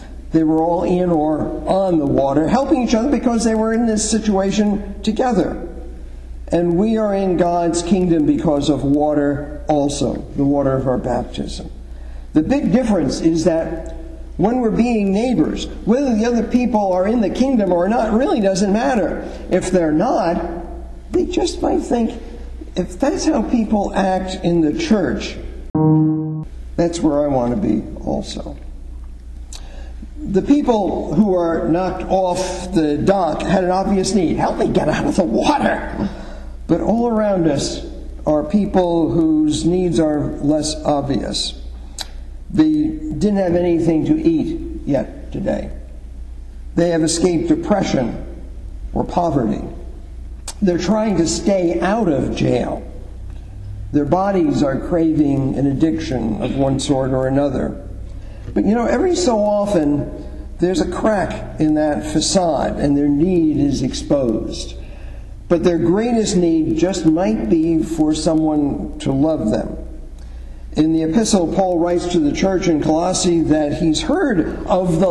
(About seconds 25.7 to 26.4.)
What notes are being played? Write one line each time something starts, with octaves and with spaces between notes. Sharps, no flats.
D#3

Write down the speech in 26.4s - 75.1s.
that's where I want to be also. The people who are knocked off the dock had an obvious need. Help me get out of the water. But all around us are people whose needs are less obvious. They didn't have anything to eat yet today. They have escaped depression or poverty. They're trying to stay out of jail. Their bodies are craving an addiction of one sort or another. But you know, every so often, there's a crack in that facade and their need is exposed. But their greatest need just might be for someone to love them. In the epistle, Paul writes to the church in Colossae that he's heard of the